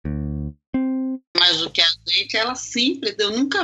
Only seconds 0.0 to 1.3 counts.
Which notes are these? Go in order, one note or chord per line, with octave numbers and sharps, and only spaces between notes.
D2
C4